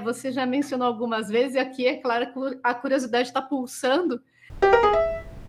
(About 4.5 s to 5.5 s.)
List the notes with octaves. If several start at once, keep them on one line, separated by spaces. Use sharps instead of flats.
G4
A#4
G#4
E5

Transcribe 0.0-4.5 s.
Você já mencionou algumas vezes e aqui é claro a curiosidade está pulsando,